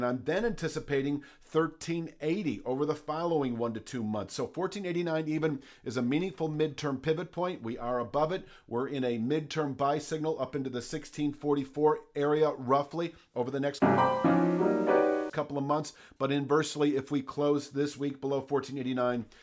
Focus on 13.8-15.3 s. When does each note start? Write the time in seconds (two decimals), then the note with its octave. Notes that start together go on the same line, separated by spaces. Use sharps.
13.82 B1 G2 C3 E3 F#3 A3
13.98 C5 G5 A#5 B5 D6
14.24 E3 F3 C#4 D#4 F4
14.58 F#3 G3 A#3 D#4
14.86 D#4 F#4 G4 B4 C#5 D5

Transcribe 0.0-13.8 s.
I'm then anticipating 1380 over the following one to two months. So 1489 even is a meaningful midterm pivot point. We are above it. We're in a midterm buy signal up into the 1644 area roughly over the next